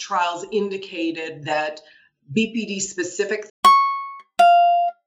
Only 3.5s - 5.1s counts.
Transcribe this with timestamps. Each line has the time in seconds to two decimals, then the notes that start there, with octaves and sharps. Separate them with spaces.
3.65 C#6
4.39 F5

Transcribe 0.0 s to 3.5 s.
trials indicated that BPD specific